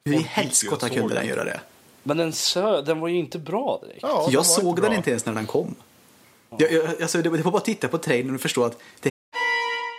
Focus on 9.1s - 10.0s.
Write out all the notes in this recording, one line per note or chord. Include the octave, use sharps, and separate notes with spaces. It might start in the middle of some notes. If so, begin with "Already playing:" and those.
A#4 B5